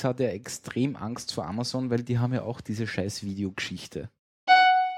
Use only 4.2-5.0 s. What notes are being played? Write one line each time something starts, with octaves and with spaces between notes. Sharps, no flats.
F#5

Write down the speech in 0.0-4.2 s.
hat ja extrem Angst vor Amazon, weil die haben ja auch diese scheiß Videogeschichte.